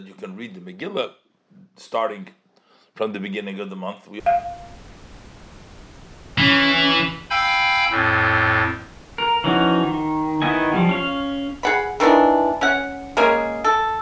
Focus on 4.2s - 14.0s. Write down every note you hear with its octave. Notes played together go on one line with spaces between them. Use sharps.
F5
E3 C#4
F5 G5 G#5 B5 E6 G6
F2 A2
A#4
E3 F3 C#4 D#4 F#4
D#3
D#3 B3 E4 D#5 G#5
F3 G3
C#4 F5
G#4 F#5 B5
D#3 E3 B3 D4
C#4 F#5
G#3 A#3 C#4 G#4
A4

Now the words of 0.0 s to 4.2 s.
you can read the Megillah starting from the beginning of the month, we